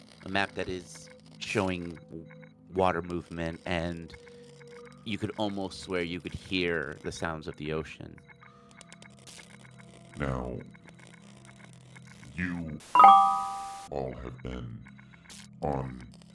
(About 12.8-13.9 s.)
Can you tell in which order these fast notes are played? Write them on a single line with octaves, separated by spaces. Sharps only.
B5 D#6 G5 D6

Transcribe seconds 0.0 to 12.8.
A map that is showing water movement and you could almost swear you could hear the sounds of the ocean. Now, you